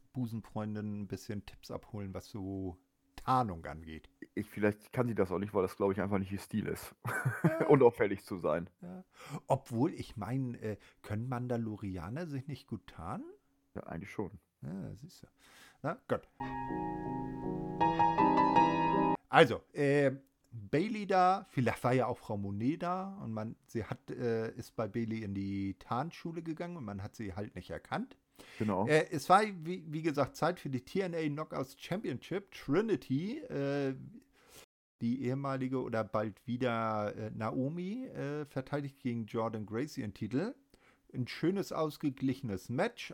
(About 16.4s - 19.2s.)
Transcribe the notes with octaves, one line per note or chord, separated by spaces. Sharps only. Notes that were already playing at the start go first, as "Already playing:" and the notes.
Already playing: C3 G#5 A#5
D#3 F#3
C3
D#3 F#3
E3 G#5 A#5
G#5 A#5
G3 C4 D#4 A5 B5
A5 B5
E3 G#5 A#5
G3 C4 D#4